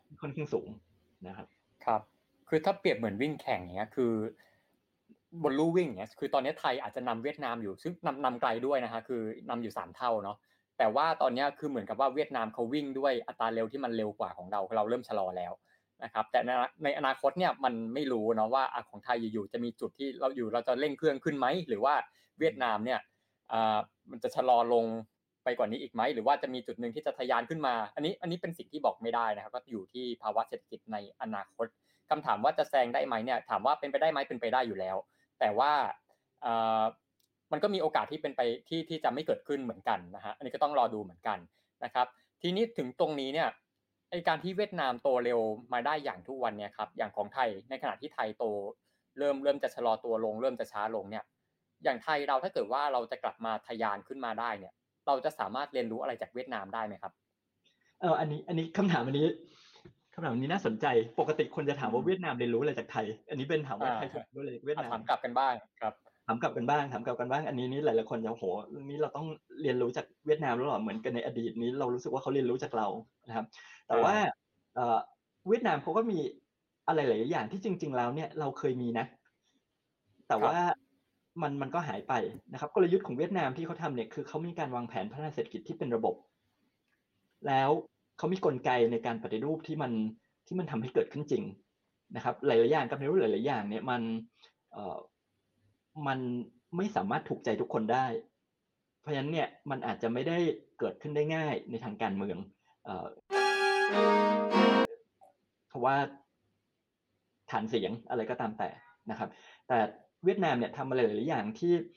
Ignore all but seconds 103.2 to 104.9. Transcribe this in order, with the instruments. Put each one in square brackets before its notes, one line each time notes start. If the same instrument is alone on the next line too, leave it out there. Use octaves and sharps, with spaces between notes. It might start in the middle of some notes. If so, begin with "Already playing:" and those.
[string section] G4 G#5 F6
G#3 A#3 D#4
G#3 A#3 C4 E4 F#4 A#4